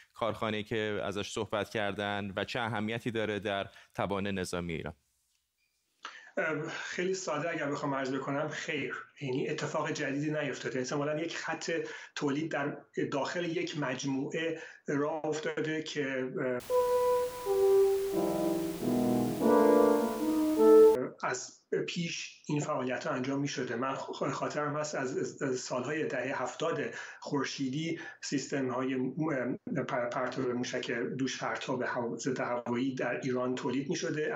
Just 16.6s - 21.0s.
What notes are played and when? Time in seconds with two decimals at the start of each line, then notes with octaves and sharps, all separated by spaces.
16.71 B4
17.46 G4
18.13 D#3 F3 G3 D#4 E4
18.80 B1 B2 D#3 E3 G#3 F4
19.40 A3 A#3 D4 F4 B4
20.19 D#4
20.57 A3 A4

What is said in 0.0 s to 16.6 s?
کارخانه که ازش صحبت کردن و چه اهمیتی داره در توان نظامی ایران؟ خیلی ساده اگر بخوام عرض بکنم خیر. یعنی اتفاق جدیدی نیفتاده. احتمالا یک خط تولید در داخل یک مجموعه راه افتاده که